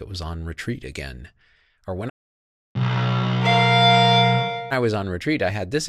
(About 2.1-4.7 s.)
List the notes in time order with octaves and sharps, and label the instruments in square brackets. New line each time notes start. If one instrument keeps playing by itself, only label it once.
[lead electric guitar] B1
[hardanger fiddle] A#4 F5